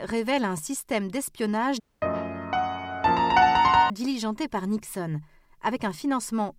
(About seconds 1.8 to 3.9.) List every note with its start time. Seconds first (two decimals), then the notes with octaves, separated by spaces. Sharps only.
2.02 F#2 F3 A3 D#5
2.53 F#5
3.04 F#2 F3 A#3 A5
3.17 A#5
3.30 A#5
3.37 F#5
3.42 A5
3.55 A#5
3.65 C6
3.74 A#5